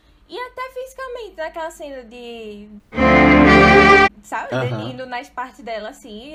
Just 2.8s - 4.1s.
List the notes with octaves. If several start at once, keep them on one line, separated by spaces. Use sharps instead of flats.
D2 D3 F3 C4
G4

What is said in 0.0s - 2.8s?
E até fisicamente, naquela cena de.